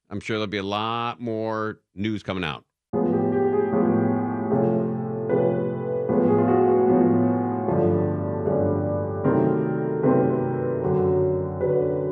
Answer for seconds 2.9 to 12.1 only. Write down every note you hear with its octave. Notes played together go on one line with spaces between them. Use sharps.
A2 F3 G#3 B3 G#4
G4
G4
G#4
A2 F3 G#3 B3
C3 F3 A3 C#4
C3 F3 A3 C#4 B4
A2 F3 G#3 B3 B4
G#4
F4
F#4
F#4
A2 F3 G#3 B3
G2 D3 F3 A3 C#4
G2 D3 F3 A3 C#4
C3 D#3 F#3 A3 C4 A#4
C3 D#3 F#3 A3 C4 B4
F#2 D3 F#3
F#2 D3 F#3 B4